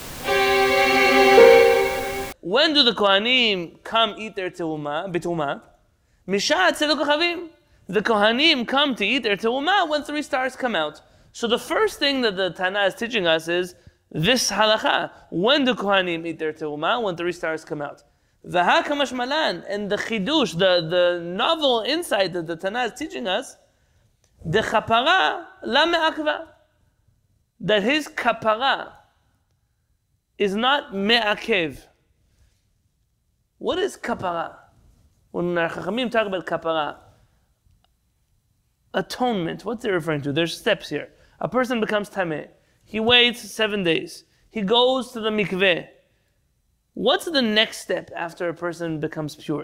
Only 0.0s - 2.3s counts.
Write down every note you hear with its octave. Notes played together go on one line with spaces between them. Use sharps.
C4 G4 C#5
A#4 C5